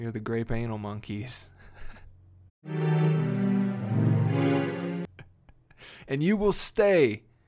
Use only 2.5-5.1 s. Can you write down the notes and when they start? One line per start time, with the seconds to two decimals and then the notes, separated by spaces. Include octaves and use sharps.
2.62 D#3 F#3 G4 A4
3.12 B2 G3
3.74 A2 C3 D#3
4.21 C#4 F4 G4 G#4 B4 C#5
4.56 F3